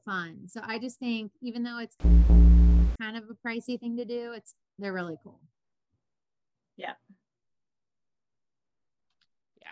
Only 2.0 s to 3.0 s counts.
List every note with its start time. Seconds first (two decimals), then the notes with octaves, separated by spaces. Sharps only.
2.04 A#1
2.29 A#1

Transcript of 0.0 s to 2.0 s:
fun. So I just think, even though it's